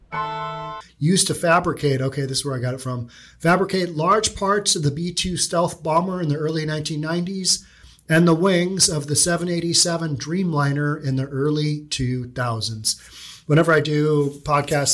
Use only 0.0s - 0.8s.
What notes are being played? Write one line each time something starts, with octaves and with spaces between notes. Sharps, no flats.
D#3 A4 E5 C6 F#6 C#7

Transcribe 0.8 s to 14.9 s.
used to fabricate, okay, this is where I got it from, fabricate large parts of the B 2 stealth bomber in the early 1990s and the wings of the 787 Dreamliner in the early 2000s whenever I do podcasts